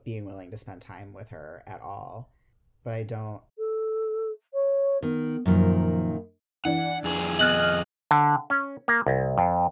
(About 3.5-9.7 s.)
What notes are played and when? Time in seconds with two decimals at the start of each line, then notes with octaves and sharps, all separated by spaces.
3.58 A4
4.53 C#5
5.02 D#3 B3
5.46 F#2 A#2 D#3 F3
6.65 E3 D4 F#5
7.04 F2 G#4
7.39 B2 D#5 F6 F#6 F#7
8.11 D3
8.50 C#4
8.88 A#3
9.07 C2
9.38 F2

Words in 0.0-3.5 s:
being willing to spend time with her at all. But I don't,